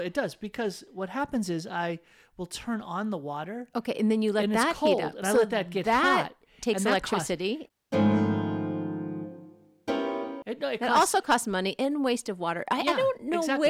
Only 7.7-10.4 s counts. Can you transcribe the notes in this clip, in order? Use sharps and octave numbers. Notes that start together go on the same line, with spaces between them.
G#2 D#3 F3 A3 B3 C#4
B3 C#4 E4 F4 G4 A#4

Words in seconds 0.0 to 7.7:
It does because what happens is I will turn on the water. okay, and then you let that cold, heat up. and I let that get that hot, takes and that costs- electricity.